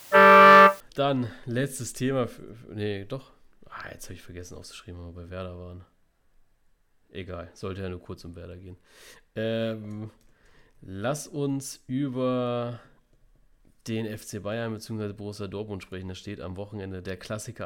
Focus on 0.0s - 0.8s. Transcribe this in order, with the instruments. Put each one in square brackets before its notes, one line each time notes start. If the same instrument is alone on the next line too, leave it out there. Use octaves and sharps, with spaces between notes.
[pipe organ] G3 G4 A4 D5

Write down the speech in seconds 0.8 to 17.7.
dann letztes Thema. Für, nee, doch. Ah, jetzt habe ich vergessen aufzuschreiben, wo wir bei Werder waren. Egal, sollte ja nur kurz um Werder gehen. Ähm, lass uns über den FC Bayern bzw. Borussia Dortmund sprechen. Da steht am Wochenende der Klassiker